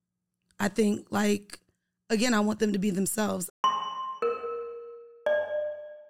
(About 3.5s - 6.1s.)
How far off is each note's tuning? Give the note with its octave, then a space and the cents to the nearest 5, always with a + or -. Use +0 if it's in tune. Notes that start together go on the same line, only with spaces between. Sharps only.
C6 +5
A#4 +15
D5 +35